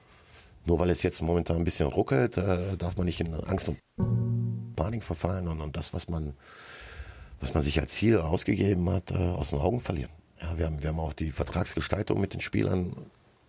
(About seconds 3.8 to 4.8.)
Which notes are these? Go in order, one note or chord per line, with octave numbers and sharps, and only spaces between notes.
A#2 F#3 A#3